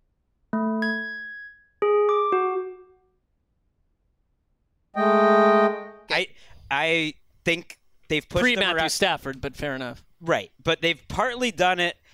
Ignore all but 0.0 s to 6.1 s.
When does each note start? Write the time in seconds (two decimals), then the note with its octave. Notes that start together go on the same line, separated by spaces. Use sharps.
0.53 A3
0.82 G#6
1.82 G#4
2.09 D6
2.32 F#4
4.96 G#3 A3 D#5 G5